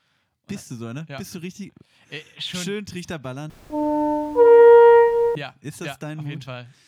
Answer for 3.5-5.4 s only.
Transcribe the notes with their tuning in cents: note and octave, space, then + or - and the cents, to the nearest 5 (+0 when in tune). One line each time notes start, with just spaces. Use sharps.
D4 +35
A#4 +10